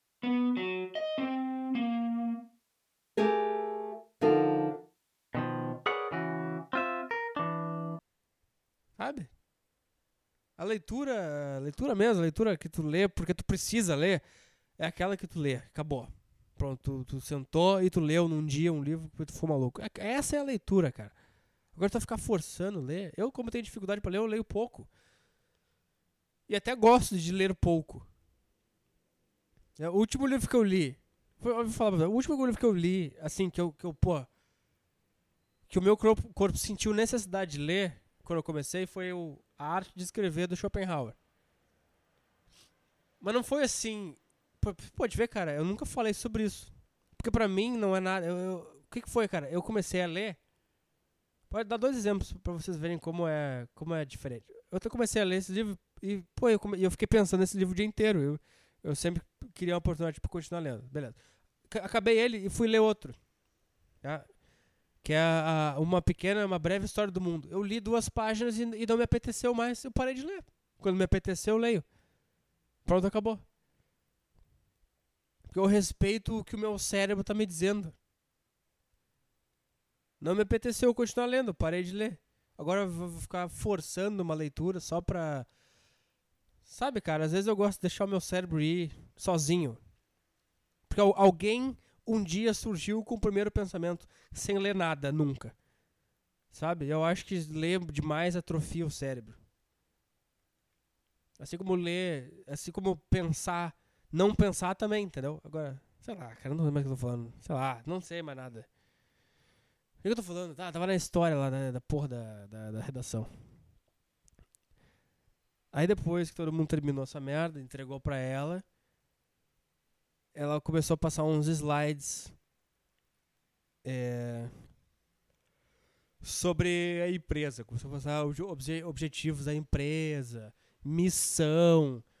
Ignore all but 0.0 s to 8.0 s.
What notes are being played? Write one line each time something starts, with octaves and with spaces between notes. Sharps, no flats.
B3
F#3
D#5
C4
A#3
A3 G4 G#4 A#4
D3 F3 D#4 A#4
B2 D#3 F3
G#4 A#4 B4 C#5 D5 F#5
C#3 E3 F#4
C4 F4 E5
A#4
E3 D4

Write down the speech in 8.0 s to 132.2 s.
Sabe? A leitura, a leitura mesmo, a leitura que tu lê porque tu precisa ler, é aquela que tu lê, acabou. Pronto, tu, tu sentou e tu leu num dia um livro porque tu foi maluco. É, essa é a leitura, cara. Agora tu vai ficar forçando ler. Eu, como tenho dificuldade para ler, eu leio pouco. E até gosto de ler pouco. É, o último livro que eu li. Foi, eu falar pra você, o último livro que eu li, assim, que eu, que eu pô. Que o meu corpo, corpo sentiu necessidade de ler quando eu comecei foi o A Arte de Escrever do Schopenhauer. Mas não foi assim. Pode ver, cara, eu nunca falei sobre isso. Porque pra mim não é nada. Eu, eu, o que, que foi, cara? Eu comecei a ler Pode dar dois exemplos para vocês verem como é, como é diferente. Eu comecei a ler esse livro e, pô, eu, come, eu fiquei pensando nesse livro o dia inteiro. Eu, eu sempre queria uma oportunidade para continuar lendo. Beleza. Acabei ele e fui ler outro. Tá? Que é a, a, uma pequena, uma breve história do mundo. Eu li duas páginas e, e não me apeteceu mais. Eu parei de ler. Quando me apeteceu, eu leio. Pronto, acabou. Porque eu respeito o que o meu cérebro está me dizendo. Não me apeteceu continuar lendo, parei de ler. Agora eu vou ficar forçando uma leitura só pra. Sabe, cara, às vezes eu gosto de deixar o meu cérebro ir sozinho. Porque alguém um dia surgiu com o primeiro pensamento, sem ler nada, nunca. Sabe? Eu acho que ler demais atrofia o cérebro. Assim como ler, assim como pensar, não pensar também, entendeu? Agora, sei lá, cara, não sei mais o que eu tô falando. Sei lá, não sei mais nada. O que eu tô falando? Tá, tava na história lá da, da porra da, da, da, redação. Aí depois que todo mundo terminou essa merda, entregou pra ela, ela começou a passar uns slides é, sobre a empresa. Começou a passar os objetivos da empresa, missão.